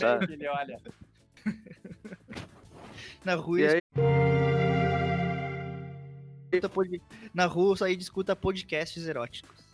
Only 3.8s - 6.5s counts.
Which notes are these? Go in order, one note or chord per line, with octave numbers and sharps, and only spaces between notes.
F2 C#3 G4 A#4 F5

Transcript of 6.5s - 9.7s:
escuta pod... Na rua escuta podcasts eróticos.